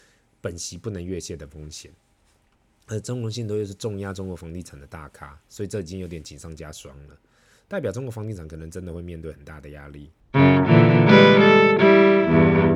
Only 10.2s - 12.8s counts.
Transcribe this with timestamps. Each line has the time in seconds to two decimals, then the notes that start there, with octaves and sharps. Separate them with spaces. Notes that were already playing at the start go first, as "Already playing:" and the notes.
10.34 F#2 C#3
10.67 A#2 D3 E3
11.06 G3 G#3 B4
11.41 A4
11.79 G3 E4
12.29 E2 G2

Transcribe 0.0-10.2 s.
本息不能越线的风险，而中融信托又是重压中国房地产的大咖，所以这已经有点锦上加霜了。代表中国房地产可能真的会面对很大的压力。